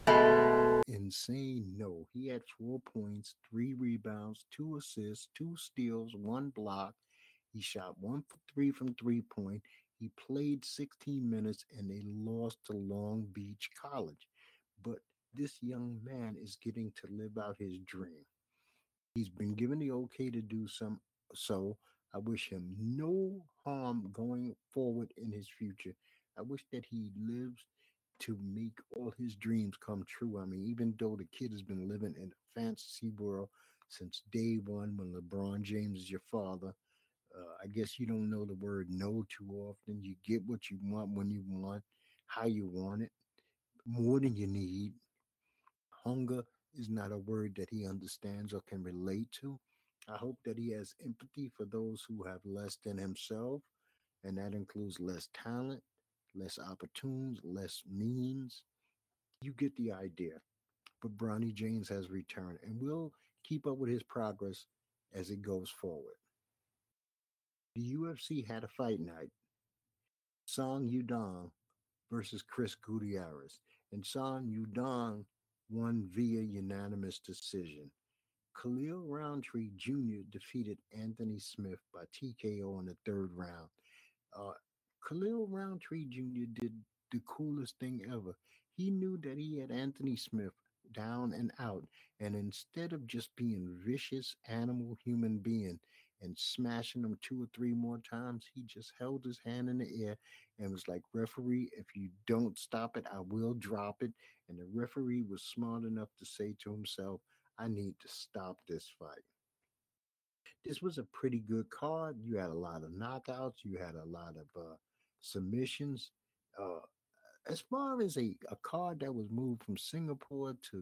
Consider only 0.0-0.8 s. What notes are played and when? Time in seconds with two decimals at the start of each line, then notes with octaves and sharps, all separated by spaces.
0.07 B2 G#3 A3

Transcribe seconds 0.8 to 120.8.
insane? No. He had four points, three rebounds, two assists, two steals, one block. He shot one for three from three point. He played 16 minutes and they lost to Long Beach College. But this young man is getting to live out his dream. He's been given the okay to do some so. I wish him no harm going forward in his future. I wish that he lives to make all his dreams come true. I mean, even though the kid has been living in a fantasy world since day one when LeBron James is your father, uh, I guess you don't know the word no too often. You get what you want when you want, how you want it, more than you need. Hunger is not a word that he understands or can relate to. I hope that he has empathy for those who have less than himself, and that includes less talent, less opportunities, less means. You get the idea. But Bronny James has returned, and we'll keep up with his progress as it goes forward. The UFC had a fight night. Song Yadong versus Chris Gutierrez, and Song Yadong won via unanimous decision. Khalil Rountree Jr. defeated Anthony Smith by TKO in the third round. Uh, Khalil Rountree Jr. did the coolest thing ever. He knew that he had Anthony Smith down and out, and instead of just being vicious animal human being and smashing him two or three more times, he just held his hand in the air and was like, "Referee, if you don't stop it, I will drop it." And the referee was smart enough to say to himself, "I need to stop this fight." This was a pretty good card. You had a lot of knockouts. You had a lot of uh, submissions. Uh, as far as a, a card that was moved from Singapore to